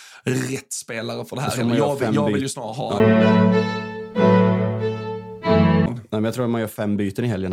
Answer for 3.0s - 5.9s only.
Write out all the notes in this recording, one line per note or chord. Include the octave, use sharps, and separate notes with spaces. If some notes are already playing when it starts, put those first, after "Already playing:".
Already playing: A2 F#3 A3
B4
A4
A2 F#3 A3 B4
A4
F#2 E3 A3 E4